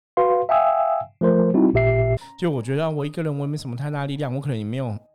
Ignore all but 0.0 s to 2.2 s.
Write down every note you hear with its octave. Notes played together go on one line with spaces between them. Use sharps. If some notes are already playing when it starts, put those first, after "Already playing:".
F#4 B4 F5 C6
E5 F5 G5 G#5 D#6 E6
F3 A3 A#4 C5
G3 C4 D#4 E4 F#4
A1 A#2 G4 E5 C7